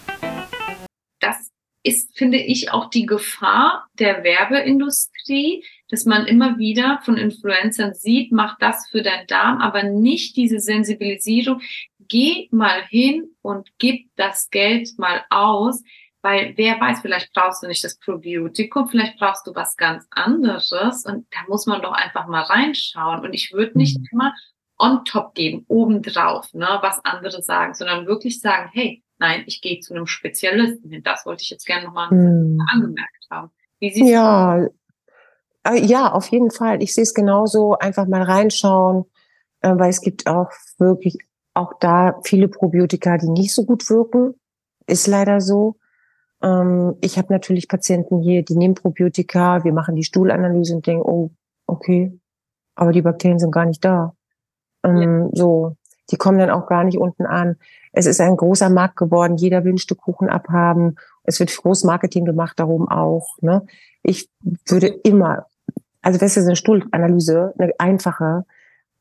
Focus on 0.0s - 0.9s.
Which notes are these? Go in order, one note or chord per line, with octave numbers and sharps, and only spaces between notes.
G4
E3 A3 C4 E4
F#4
B4
A4
F#3 G4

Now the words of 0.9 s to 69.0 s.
das ist, finde ich, auch die Gefahr der Werbeindustrie, dass man immer wieder von Influencern sieht, mach das für deinen Darm, aber nicht diese Sensibilisierung. Geh mal hin und gib das Geld mal aus, weil wer weiß, vielleicht brauchst du nicht das Probiotikum, vielleicht brauchst du was ganz anderes und da muss man doch einfach mal reinschauen. Und ich würde nicht mhm. immer on top geben, obendrauf, ne, was andere sagen, sondern wirklich sagen, hey, nein, ich gehe zu einem Spezialisten. Das wollte ich jetzt gerne nochmal mhm. angemerkt haben. Wie siehst ja, du? Äh, ja, auf jeden Fall. Ich sehe es genauso. Einfach mal reinschauen, äh, weil es gibt auch wirklich auch da viele Probiotika, die nicht so gut wirken. Ist leider so. Ähm, ich habe natürlich Patienten hier, die nehmen Probiotika, wir machen die Stuhlanalyse und denken, oh, okay, aber die Bakterien sind gar nicht da. Ähm, ja. So, die kommen dann auch gar nicht unten an. Es ist ein großer Markt geworden. Jeder will ein Stück Kuchen abhaben. Es wird Großmarketing gemacht, darum auch. Ne? Ich würde immer, also das ist eine Stuhlanalyse, eine einfache,